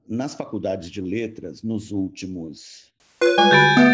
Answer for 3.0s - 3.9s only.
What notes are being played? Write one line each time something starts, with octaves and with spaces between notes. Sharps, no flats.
F4 B4 C#5
G3 G#3 F4 G#5
D3 F#4 B5 G6 A6 D7
A3 B3 B4 E5